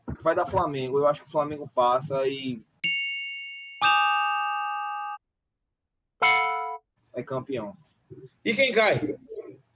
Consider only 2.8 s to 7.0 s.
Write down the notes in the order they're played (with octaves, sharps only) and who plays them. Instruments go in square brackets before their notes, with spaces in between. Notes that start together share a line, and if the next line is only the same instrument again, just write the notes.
[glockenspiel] C#7 F7
G#5 D6 D#6 G6 E7 F7
[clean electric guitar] A4 F5 F#5 B5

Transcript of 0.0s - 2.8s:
vai dar Flamengo. Eu acho que o Flamengo passa e